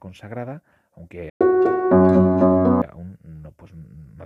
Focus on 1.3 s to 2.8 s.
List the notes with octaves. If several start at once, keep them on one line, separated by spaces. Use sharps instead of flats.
F#4
F#4
F#2
F#2
F#2
B3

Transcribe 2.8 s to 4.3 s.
aún no, pues, no